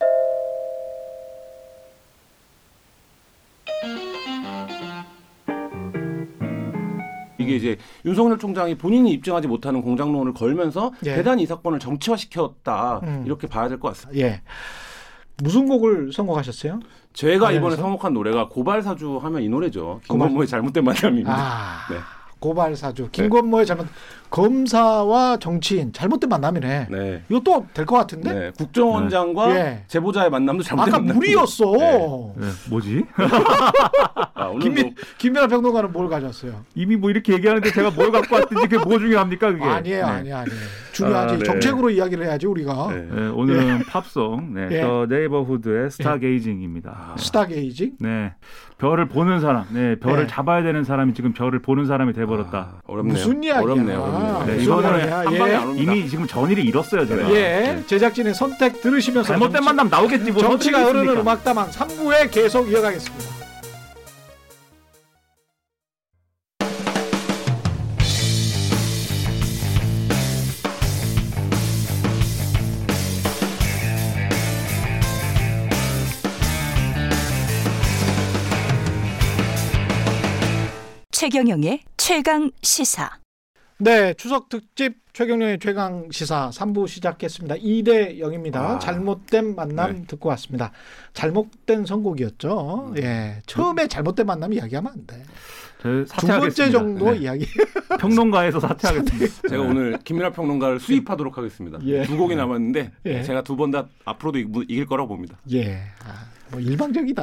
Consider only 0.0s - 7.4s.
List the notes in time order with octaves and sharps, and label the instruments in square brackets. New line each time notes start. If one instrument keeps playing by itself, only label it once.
[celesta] C5 D#5 E5
[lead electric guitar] D#5
A#3
F#4
C5
C4
G2
F4
F3
[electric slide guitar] D4 G#4 A#4 D5 G5 A#5
F#2 A#2 G4
C#3 E3 E4 G4 A#4
A2 E3 A#3 C#4 D#4
D3 F3 G#3 G#4 A5
F#5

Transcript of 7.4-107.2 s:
이게 이제 윤석열 총장이 본인이 입증하지 못하는 공장론을 걸면서 예. 대단히 이 사건을 정치화시켰다 음. 이렇게 봐야 될 것 같습니다. 예. 무슨 곡을 선곡하셨어요? 제가 이번에 선곡한 노래가 고발사주 하면 이 노래죠. 김건모의 잘못된 만남입니다. 아, 네. 고발사주. 김건모의 잘못. 검사와 정치인 잘못된 만남이네. 네. 이것도 될것 같은데? 네. 국정원장과 네. 제보자의 만남도 잘못된 아까 만남. 무리였어. 네. 네. 뭐지? 아, 김민, 뭐... 김민아 평론가는 뭘 가져왔어요? 이미 뭐 이렇게 얘기하는데 제가 뭘 갖고 왔든지 그게 뭐 중요합니까 그게? 아니에요, 네. 아니에요, 아니에요. 중요하지. 아, 네. 정책으로 이야기를 해야지 우리가. 오늘은 팝송, 네, The Neighbourhood의 Stargazing입니다. Stargazing? 네. 별을 보는 사람, 네, 별을 잡아야 되는 사람이 지금 별을 보는 사람이 돼버렸다. 아, 어렵네요. 무슨 이야기야? 어렵네요. 아, 네, 이거는 한 방에 안 옵니다. 이미 지금 전의를 잃었어요, 제가. 예. 네. 제작진의 선택 들으시면서 잘못된 정치, 만남 나오겠지 뭐. 정치가 흐르는 음악다방 3부에 계속 이어가겠습니다. 최경영의 최강 시사. 네, 추석 특집 최경영의 최강 시사 3부 시작했습니다. 2대 0입니다. 아. 잘못된 만남 네. 듣고 왔습니다. 잘못된 선곡이었죠. 음. 예. 처음에 잘못된 만남 이야기하면 안 돼. 두 번째 정도 네. 이야기. 평론가에서 사퇴하겠습니다. 제가 오늘 김민하 평론가를 수입하도록 하겠습니다. 예. 두 곡이 남았는데 예. 제가 두 번 다 앞으로도 이길 거라고 봅니다. 예. 아. 뭐 일방적이다.